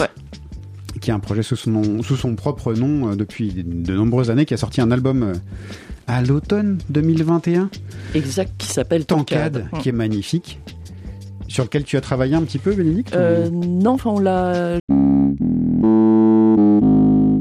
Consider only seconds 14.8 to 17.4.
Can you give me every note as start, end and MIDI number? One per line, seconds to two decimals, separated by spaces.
14.89 15.31 37
15.40 15.80 28
15.83 16.56 45
16.57 16.77 44
16.81 17.37 32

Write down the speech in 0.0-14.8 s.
Ouais. Qui a un projet sous son, nom- sous son propre nom euh, depuis de nombreuses années, qui a sorti un album euh, à l'automne 2021, Exact, qui s'appelle Tancade, qui est magnifique, sur lequel tu as travaillé un petit peu, Bénédicte Euh, ou- non, enfin, on l'a,